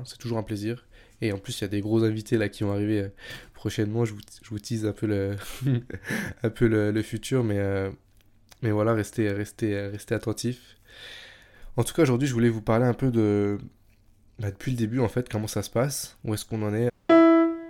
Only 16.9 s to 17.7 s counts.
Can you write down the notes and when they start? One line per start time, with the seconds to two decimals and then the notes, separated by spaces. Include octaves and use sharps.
17.09 E4